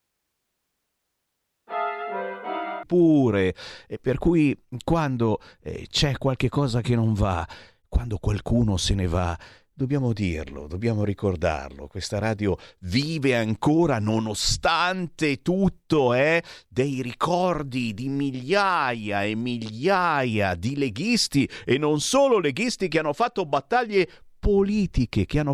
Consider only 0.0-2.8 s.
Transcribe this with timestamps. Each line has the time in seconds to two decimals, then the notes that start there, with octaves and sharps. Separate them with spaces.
1.69 G#4 E5 F5 A5
2.10 G3 B4 C5
2.44 G3 D#4 E4 F5 F#5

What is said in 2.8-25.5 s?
pure. E per cui quando eh, c'è qualche cosa che non va, quando qualcuno se ne va, Dobbiamo dirlo, dobbiamo ricordarlo, questa radio vive ancora nonostante tutto, eh, dei ricordi di migliaia e migliaia di leghisti e non solo leghisti che hanno fatto battaglie politiche che hanno